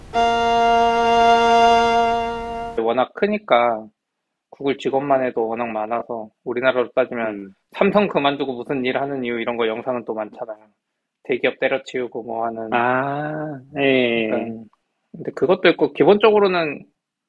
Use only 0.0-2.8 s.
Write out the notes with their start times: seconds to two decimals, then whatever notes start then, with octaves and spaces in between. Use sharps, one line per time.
0.14 A#3 F5